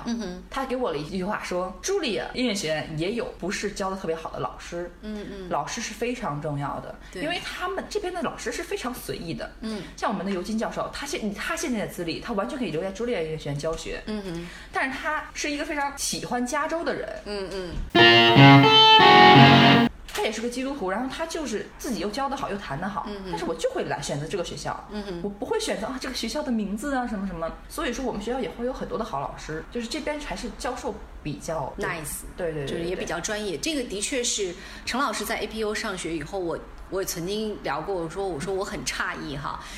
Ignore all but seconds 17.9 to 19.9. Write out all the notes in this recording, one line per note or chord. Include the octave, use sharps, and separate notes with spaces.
F4 A#4
C#3
A4
F#4 G#4
C#3 A#3